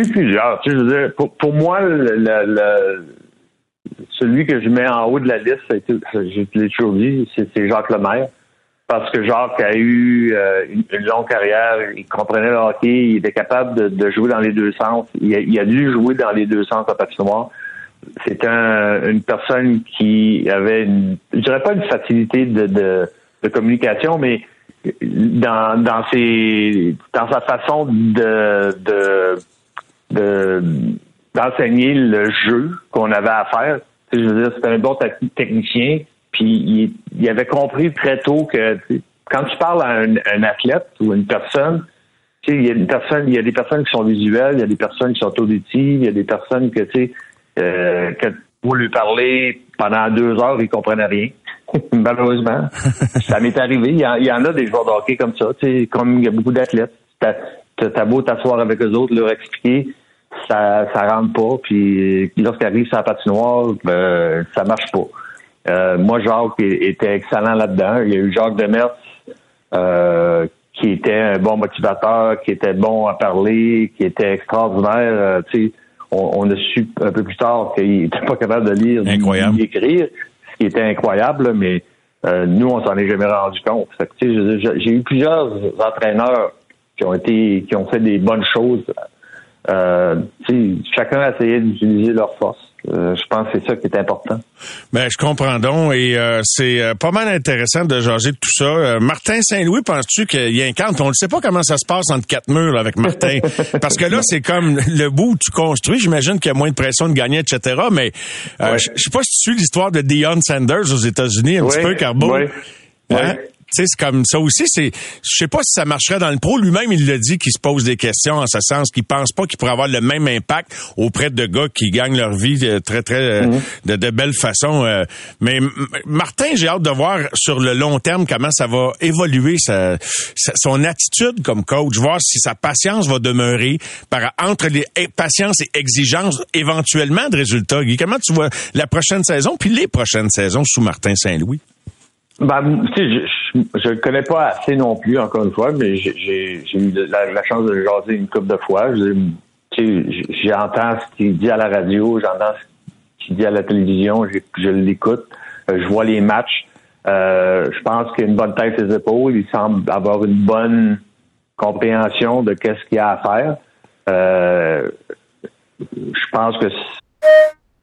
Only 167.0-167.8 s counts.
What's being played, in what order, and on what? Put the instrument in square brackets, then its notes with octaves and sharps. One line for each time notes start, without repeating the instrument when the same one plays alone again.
[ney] D#5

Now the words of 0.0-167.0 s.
eu plusieurs. Tu sais, je veux dire, pour, pour moi, le, celui que je mets en haut de la liste, je l'ai toujours dit, c'est Jacques Lemaire parce que Jacques a eu euh, une, longue carrière, il comprenait le hockey, il était capable de, jouer dans les deux sens. Il a, dû jouer dans les deux sens à patinoire. C'est une personne qui avait, une, je dirais pas une facilité de, de, communication, mais dans, dans ses dans sa façon de de d'enseigner le jeu qu'on avait à faire. Je veux dire, c'était un bon technicien puis il, avait compris très tôt que quand tu parles à un, athlète ou une personne, il y a une personne, il y a des personnes qui sont visuelles, il y a des personnes qui sont auditives, il y a des personnes que tu sais, euh, que pour lui parler pendant deux heures, il comprenait rien. Malheureusement, ça m'est arrivé. Il y, en, a des joueurs de hockey comme ça, tu sais, comme il y a beaucoup d'athlètes. T'as beau t'asseoir avec eux autres, leur expliquer, ça ça rentre pas. Puis lorsqu'ils arrivent sur la patinoire, ben, ça marche pas. Euh, moi, Jacques était excellent là-dedans. Il y a eu Jacques Demers, euh, qui était un bon motivateur, qui était bon à parler, qui était extraordinaire. Euh, tu sais, on, a su un peu plus tard qu'il n'était pas capable de lire ni d'écrire, ce qui était incroyable, mais euh, nous, on s'en est jamais rendu compte. J'ai eu plusieurs entraîneurs qui ont été qui ont fait des bonnes choses. Euh, chacun a essayé d'utiliser leur force. Euh, je pense que c'est ça qui est important. Ben, je comprends donc et euh, c'est euh, pas mal intéressant de jaser de tout ça. Martin Saint-Louis, penses-tu qu'il y a un camp? On ne sait pas comment ça se passe entre quatre murs avec Martin. Parce que là, c'est comme le bout où tu construis. J'imagine qu'il y a moins de pression de gagner, etc. Mais je sais pas si tu suis l'histoire de Deion Sanders aux États-Unis un petit peu, Carbo. Hein? Sais, c'est comme ça aussi. C'est, je sais pas si ça marcherait dans le pro. Lui-même, il l'a dit qu'il se pose des questions en ce sens, qu'il pense pas qu'il pourrait avoir le même impact auprès de gars qui gagnent leur vie de très, très, mhm. de, de belle façon. mais Martin, j'ai hâte de voir sur le long terme comment ça va évoluer sa, son attitude comme coach, voir si sa patience va demeurer par entre les patience et exigence éventuellement de résultats. Guy, comment tu vois la prochaine saison puis les prochaines saisons sous Martin Saint-Louis? Ben, tu sais, je ne connais pas assez non plus, encore une fois, mais j'ai eu la, chance de jaser une couple de fois. J'entends ce qu'il dit à la radio, j'entends ce qu'il dit à la télévision, je, je l'écoute, euh, je vois les matchs. Euh, je pense qu'il a une bonne tête ses épaules. Il semble avoir une bonne compréhension de qu'est-ce qu'il y a à faire. Euh, je pense que